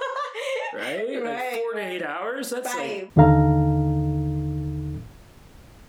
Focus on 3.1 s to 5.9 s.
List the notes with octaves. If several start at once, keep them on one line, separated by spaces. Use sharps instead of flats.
D#2 D3 D#4 A4 F5 A#5